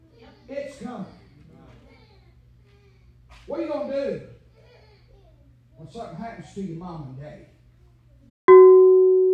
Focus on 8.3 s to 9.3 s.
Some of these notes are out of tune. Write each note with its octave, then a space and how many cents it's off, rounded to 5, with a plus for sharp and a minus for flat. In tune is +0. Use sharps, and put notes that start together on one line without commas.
F#4 +15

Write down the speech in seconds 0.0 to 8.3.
it's coming. What are you going to do when something happens to your mom and daddy?